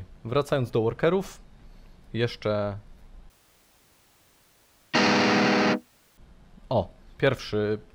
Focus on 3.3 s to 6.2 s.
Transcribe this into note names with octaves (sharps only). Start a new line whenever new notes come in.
G3 G#3 B3 D#4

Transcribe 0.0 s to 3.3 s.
wracając do workerów, jeszcze.